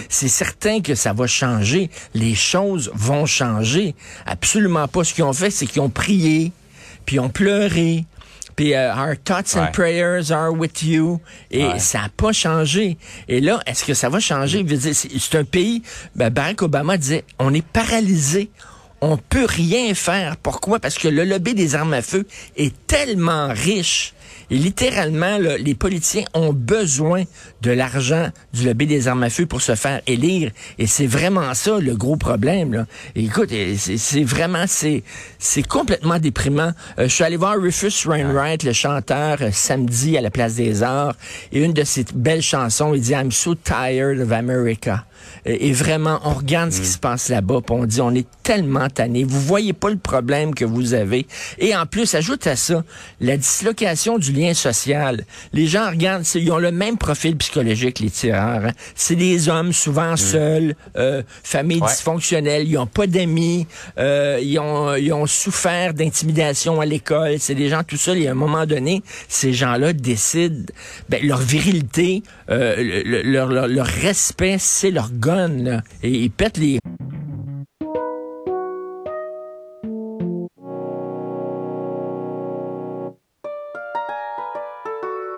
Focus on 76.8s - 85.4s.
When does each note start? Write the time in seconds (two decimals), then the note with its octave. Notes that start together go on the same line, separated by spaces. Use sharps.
76.85 F3 B3
77.00 C3 E3 A3
77.13 D3 F3 A3
77.28 G#2 D3 C#4
77.47 C#3
77.81 D#4
77.95 B4
78.47 F#4
79.06 D#5
79.83 A3
80.20 F3
80.59 B2 D#3 F#3 C#4
83.44 D5
83.75 F5
83.95 A#5
84.09 G#5
84.38 B4
84.55 D5
84.85 A4
85.03 F#4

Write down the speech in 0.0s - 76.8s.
c'est certain que ça va changer. Les choses vont changer. Absolument pas. Ce qu'ils ont fait, c'est qu'ils ont prié, puis ils ont pleuré, puis euh, Our thoughts and prayers are with you. Et ça n'a pas changé. Et là, est-ce que ça va changer? C'est un pays, ben, Barack Obama disait, on est paralysé. On peut rien faire. Pourquoi? Parce que le lobby des armes à feu est tellement riche et littéralement, les politiciens ont besoin de l'argent du lobby des armes à feu pour se faire élire. Et c'est vraiment ça le gros problème. Là. écoute, c'est vraiment, c'est c'est complètement déprimant. Euh, je suis allé voir Rufus Wainwright, le chanteur, euh, samedi à la Place des Arts. Et une de ses belles chansons, il dit «I'm so tired of America». Et vraiment, on regarde ce qui mm. se passe là-bas, on dit on est tellement tanné. Vous voyez pas le problème que vous avez. Et en plus, ajoute à ça la dislocation du lien social. Les gens regardent, ils ont le même profil psychologique, les tireurs. Hein. C'est des hommes souvent mm. seuls, euh, familles dysfonctionnelles, ils ont pas d'amis, euh, ils, ont, ils ont souffert d'intimidation à l'école. C'est des gens tout seuls. Et à un moment donné, ces gens-là décident, ben, leur virilité, euh, leur, leur, leur respect, c'est leur gun et ils pètent les